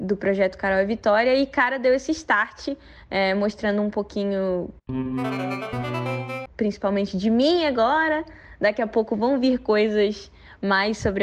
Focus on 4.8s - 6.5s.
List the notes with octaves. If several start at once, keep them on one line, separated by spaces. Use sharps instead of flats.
C3
C3
B3
A3
G3
F#3
G3
A3
B2 B3
D4
E4
C4
C4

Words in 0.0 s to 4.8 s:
do projeto Carol e Vitória, e Cara deu esse start, é, mostrando um pouquinho,